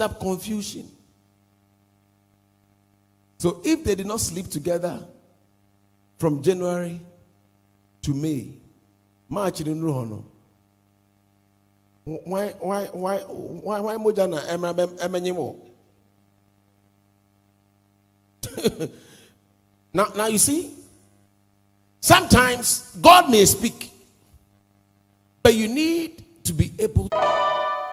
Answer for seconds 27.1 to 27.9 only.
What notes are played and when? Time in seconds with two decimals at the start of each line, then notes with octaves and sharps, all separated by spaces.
27.12 D#5
27.15 B5
27.19 F#5
27.22 D5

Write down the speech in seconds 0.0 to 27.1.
up confusion. So if they did not sleep together from January to May, March didn't know. Why why why why why moja na emenyimo? Now now you see, sometimes God may speak, but you need to be able